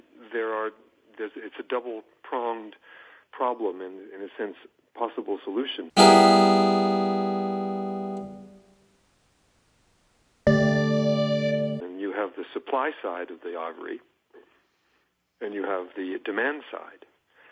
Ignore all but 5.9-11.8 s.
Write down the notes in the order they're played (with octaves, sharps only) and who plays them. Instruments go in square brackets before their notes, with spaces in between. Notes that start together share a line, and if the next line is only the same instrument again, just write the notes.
[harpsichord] G3 B3 E4 G#4 A#4
[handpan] D3 A3 G4 [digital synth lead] D5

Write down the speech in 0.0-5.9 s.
there are it's a double pronged problem and in a sense possible solution.